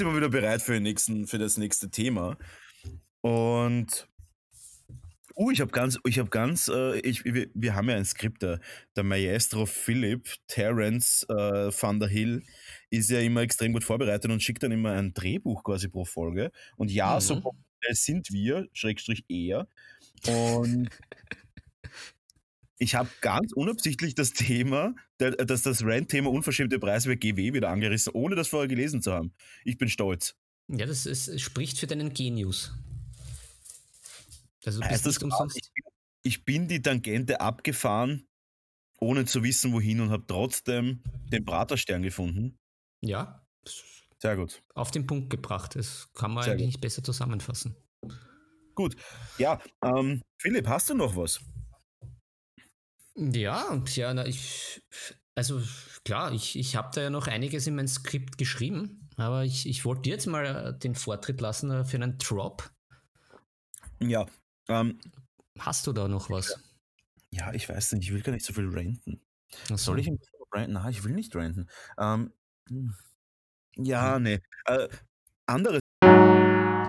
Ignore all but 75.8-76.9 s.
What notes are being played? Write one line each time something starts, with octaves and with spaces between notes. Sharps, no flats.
G#2 F#3